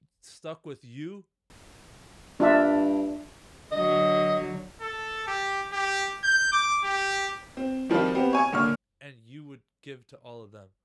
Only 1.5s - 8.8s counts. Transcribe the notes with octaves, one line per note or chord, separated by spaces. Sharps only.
G2 D4 F4 E5
D3 F#3 D#5
A4
G4
G4
G6
D6
G4
C4
D#3 F3 G3 C4 F4
B3 C4 G4
C#5 G#5 C#6
A#2 D3 C#5 F6